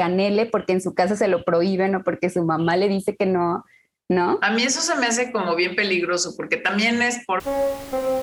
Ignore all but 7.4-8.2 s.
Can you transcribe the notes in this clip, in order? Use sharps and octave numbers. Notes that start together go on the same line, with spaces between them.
C#4
C4